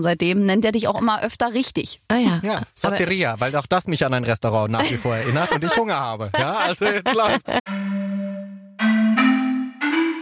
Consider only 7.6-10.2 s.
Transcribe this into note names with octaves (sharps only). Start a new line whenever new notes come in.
G3
A3
C4
D4
E4